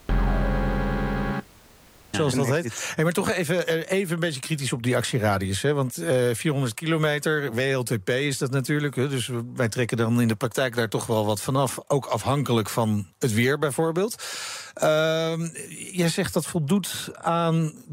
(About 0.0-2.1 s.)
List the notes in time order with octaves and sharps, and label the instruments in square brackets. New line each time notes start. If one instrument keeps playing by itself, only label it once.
[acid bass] F1 [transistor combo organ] C#3 G3 G#3